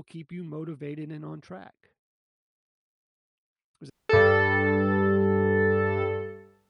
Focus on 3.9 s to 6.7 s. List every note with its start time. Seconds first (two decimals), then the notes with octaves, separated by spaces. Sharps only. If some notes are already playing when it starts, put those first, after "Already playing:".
4.09 G2 A4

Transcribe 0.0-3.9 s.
keep you motivated and on track. There's